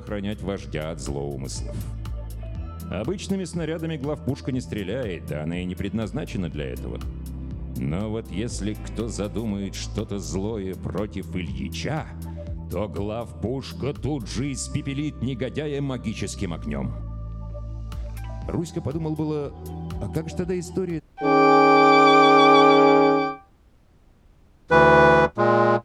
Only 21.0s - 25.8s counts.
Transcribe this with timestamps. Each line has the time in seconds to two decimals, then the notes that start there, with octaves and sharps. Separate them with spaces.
21.23 D#3 C#4 G#4 G5 D6
24.71 D2 E3 B4
25.38 A#2 G#3